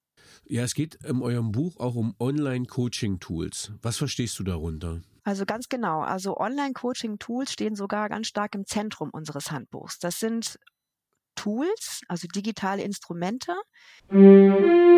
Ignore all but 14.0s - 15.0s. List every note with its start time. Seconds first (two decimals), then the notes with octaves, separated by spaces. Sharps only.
14.13 G3
14.67 F4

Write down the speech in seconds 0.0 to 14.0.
Ja, es geht in eurem Buch auch um Online-Coaching-Tools. Was verstehst du darunter? Also ganz genau. Also Online-Coaching-Tools stehen sogar ganz stark im Zentrum unseres Handbuchs. Das sind Tools, also digitale Instrumente,